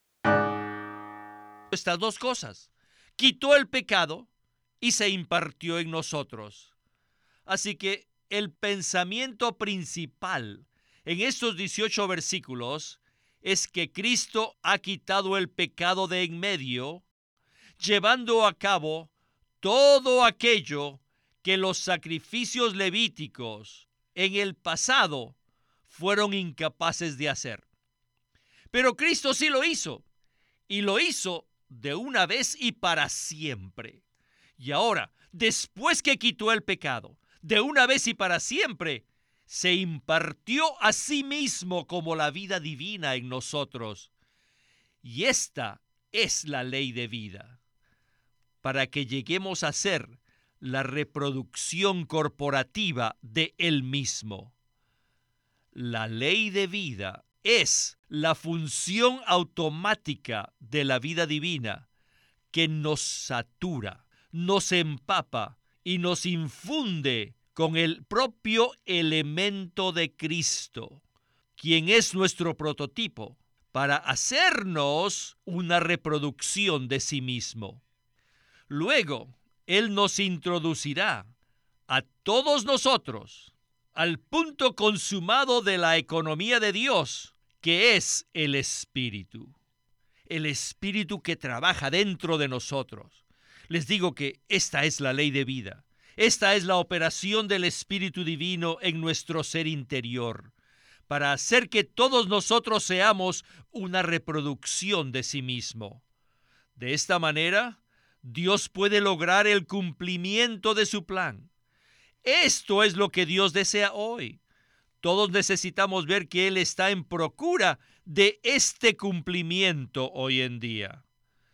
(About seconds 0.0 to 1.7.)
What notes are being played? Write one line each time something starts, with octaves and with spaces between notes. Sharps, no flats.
G#2 D5 F#6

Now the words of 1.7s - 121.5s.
estas dos cosas. Quitó el pecado y se impartió en nosotros. Así que el pensamiento principal en estos 18 versículos es que Cristo ha quitado el pecado de en medio, llevando a cabo todo aquello que los sacrificios levíticos en el pasado fueron incapaces de hacer. Pero Cristo sí lo hizo, y lo hizo de una vez y para siempre. Y ahora, después que quitó el pecado, de una vez y para siempre, se impartió a sí mismo como la vida divina en nosotros. Y esta es la ley de vida, para que lleguemos a ser la reproducción corporativa de Él mismo. La ley de vida es la función automática de la vida divina que nos satura, nos empapa y nos infunde con el propio elemento de Cristo, quien es nuestro prototipo, para hacernos una reproducción de sí mismo. Luego, Él nos introducirá a todos nosotros al punto consumado de la economía de Dios, que es el Espíritu. El Espíritu que trabaja dentro de nosotros. Les digo que esta es la ley de vida. Esta es la operación del Espíritu Divino en nuestro ser interior, para hacer que todos nosotros seamos una reproducción de sí mismo. De esta manera, Dios puede lograr el cumplimiento de su plan esto es lo que Dios desea hoy. Todos necesitamos ver que Él está en procura de este cumplimiento hoy en día.